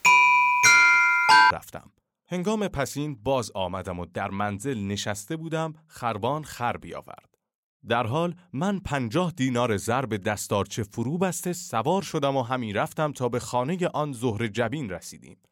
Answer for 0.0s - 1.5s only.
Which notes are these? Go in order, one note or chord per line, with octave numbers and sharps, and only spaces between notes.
B5 D7 D#7
F6 F#6 C7 D7
A5 B5 G6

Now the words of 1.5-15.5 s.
رفتم. هنگام پسین باز آمدم و در منزل نشسته بودم خربان خر بیاورد. در حال من پنجاه دینار زر به دستارچه فرو بسته سوار شدم و همین رفتم تا به خانه آن زهر جبین رسیدیم.